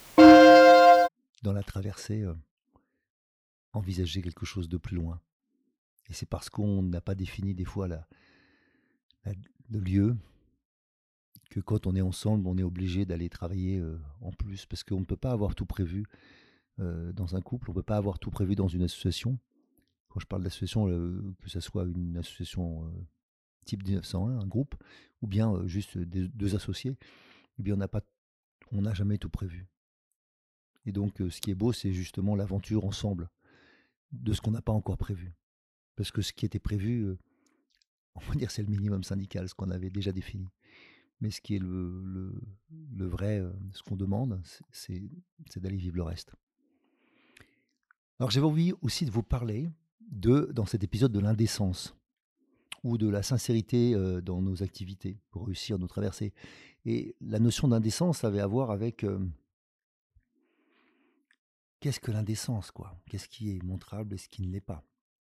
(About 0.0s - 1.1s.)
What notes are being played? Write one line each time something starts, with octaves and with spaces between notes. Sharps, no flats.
D#4 C5 F5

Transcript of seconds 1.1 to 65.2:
dans la traversée euh, envisager quelque chose de plus loin. Et c'est parce qu'on n'a pas défini des fois la, le lieu que quand on est ensemble, on est obligé d'aller travailler en plus parce qu'on ne peut pas avoir tout prévu dans un couple, on ne peut pas avoir tout prévu dans une association. Quand je parle d'association, que ce soit une association type 1901, un groupe, ou bien euh, juste deux associés, eh bien on n'a jamais tout prévu. Et donc, euh, ce qui est beau, c'est justement l'aventure ensemble de ce qu'on n'a pas encore prévu. Parce que ce qui était prévu, euh, on va dire, c'est le minimum syndical, ce qu'on avait déjà défini. Mais ce qui est le, le, vrai, ce qu'on demande, c'est d'aller vivre le reste. Alors j'avais envie aussi de vous parler de, dans cet épisode de l'indécence ou de la sincérité euh, dans nos activités pour réussir nos traversées. Et la notion d'indécence avait à voir avec euh, qu'est-ce que l'indécence, quoi? Qu'est-ce qui est montrable et ce qui ne l'est pas?